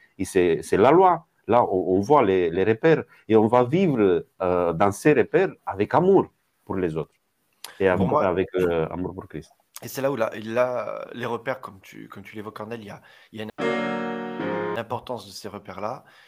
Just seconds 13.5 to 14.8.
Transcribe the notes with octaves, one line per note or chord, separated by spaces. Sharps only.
D3 F#3 A#3
G#2 F3 G#3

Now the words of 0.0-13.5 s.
Et c'est la loi. Là, on, voit les, les, repères et on va vivre euh, dans ces repères avec amour pour les autres et avec euh, amour pour Christ. Et c'est là où là, les repères, comme tu, comme tu l'évoques, Cornel, il y, a, il y a une